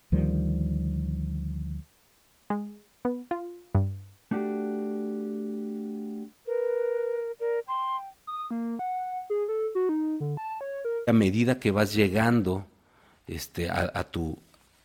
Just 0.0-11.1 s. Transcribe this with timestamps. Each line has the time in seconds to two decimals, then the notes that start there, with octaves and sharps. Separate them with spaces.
0.12 D2 D#3 F3 G3
2.50 G#3
3.05 B3
3.31 F4
3.74 G2
4.31 A3 D4 F#4 G4
6.47 A#4 B4
7.40 A#4 D5
7.68 G5 C6
8.27 D#6
8.51 A#3
8.79 F#5
9.30 G#4
9.48 A4
9.75 F#4
9.89 D#4
10.20 D3
10.37 A5
10.61 C#5
10.85 A#4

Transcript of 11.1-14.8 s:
a medida que vas llegando este, a, tu,